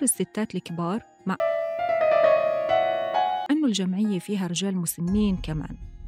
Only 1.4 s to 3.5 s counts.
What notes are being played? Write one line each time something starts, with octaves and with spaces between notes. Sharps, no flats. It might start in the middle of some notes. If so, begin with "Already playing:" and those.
Already playing: D5 E5
F5
E5
D#5
D5 E5
C#5 D#5
E5 F#5
F#5 G#5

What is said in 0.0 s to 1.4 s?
الستات الكبار مع